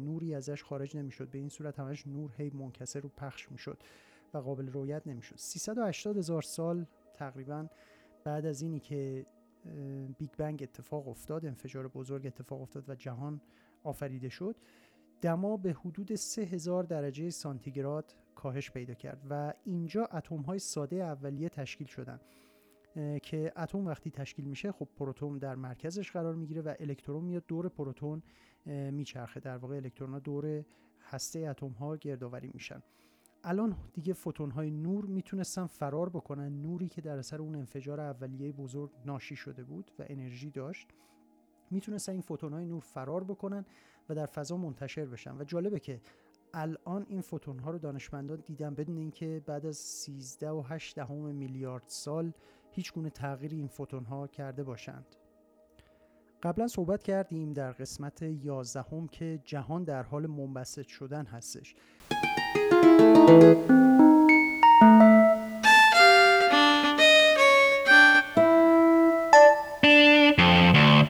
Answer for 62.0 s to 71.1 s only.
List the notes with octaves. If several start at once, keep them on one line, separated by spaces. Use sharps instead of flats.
G#5
G5
A#5
G#4
F4
E4
A3
D#4
E3
G#4
C4
D#4
C#7
A#5
A3
E5
A5
G4 F5
D4
D#5
C#5
D4 G5
E4 E5
D5 A5
D4
F2
D2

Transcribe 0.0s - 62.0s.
نوری ازش خارج نمی‌شد. به این صورت همش نور هی منکسر رو پخش می‌شد و قابل رویت نمی‌شد. 380 هزار سال تقریبا بعد از اینی که Big Bang اتفاق افتاد انفجار بزرگ اتفاق افتاد و جهان آفریده شد. دما به حدود 3000 درجه سانتیگراد کاهش پیدا کرد و اینجا اتم های ساده اولیه تشکیل شدن که اتم وقتی تشکیل میشه خب پروتون در مرکزش قرار می‌گیره و الکترون میاد دور پروتون میچرخه. در واقع الکترون ها دور هسته اتم ها گردآوری میشن. الان دیگه فوتون های نور می‌تونستن فرار بکنن. نوری که در اثر اون انفجار اولیه بزرگ ناشی شده بود و انرژی داشت می‌تونستن این فوتون های نور فرار بکنن و در فضا منتشر بشن. و جالبه که الان این فوتون ها رو دانشمندان دیدن بدون اینکه بعد از 13 و 8 دهم میلیارد سال هیچ گونه تغییری این فوتون ها کرده باشند. قبلا صحبت کردیم در قسمت 11 که جهان در حال منبسط شدن هستش.